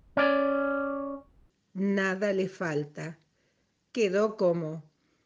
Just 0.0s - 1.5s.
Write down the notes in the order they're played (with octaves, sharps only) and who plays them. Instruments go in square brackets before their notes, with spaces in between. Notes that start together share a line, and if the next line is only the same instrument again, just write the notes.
[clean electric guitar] C#4 D5